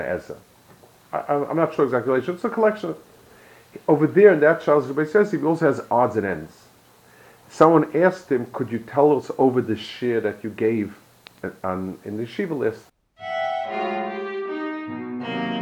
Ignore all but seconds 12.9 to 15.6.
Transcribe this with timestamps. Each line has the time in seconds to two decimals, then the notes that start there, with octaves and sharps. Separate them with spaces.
13.19 E5 F#5 G5
13.66 A2 G#3 F4 F#4
14.02 G4
14.47 D#4
14.86 B2
15.19 C3 D#3 F#3 A#3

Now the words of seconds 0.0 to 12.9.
Ezer. I, am not sure exactly. It's a collection. Over there in that Charles of Beis Yosef, he also has odds and ends. Someone asked him, could you tell us over the share that you gave uh, on, in the Shiva list